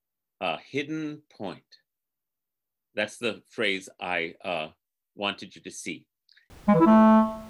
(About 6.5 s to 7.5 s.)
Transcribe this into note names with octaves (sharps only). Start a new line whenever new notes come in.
G#3
E3
E4
A3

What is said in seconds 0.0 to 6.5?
a hidden point. That's the phrase I uh, wanted you to see.